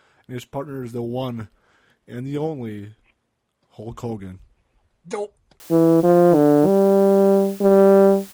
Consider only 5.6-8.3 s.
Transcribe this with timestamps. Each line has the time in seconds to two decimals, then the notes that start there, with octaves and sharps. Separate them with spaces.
5.71 E3
6.03 F3
6.35 D3
6.66 G3
7.61 G3